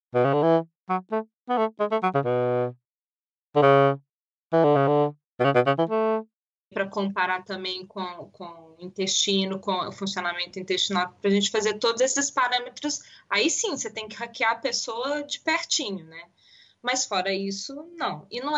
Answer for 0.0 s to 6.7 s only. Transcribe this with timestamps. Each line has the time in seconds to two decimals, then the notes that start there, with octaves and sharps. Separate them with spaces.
0.14 B2
0.24 C#3
0.33 D3
0.43 E3
0.89 F#3
1.12 A3
1.49 B3
1.58 A3
1.80 G#3
1.91 A3
2.03 F#3
2.14 C#3
2.25 B2
3.56 D3
3.62 C#3
4.53 E3
4.64 D3
4.76 C#3
4.88 D3
5.40 B2
5.44 C#3
5.55 B2
5.66 C#3
5.78 E3
5.89 A3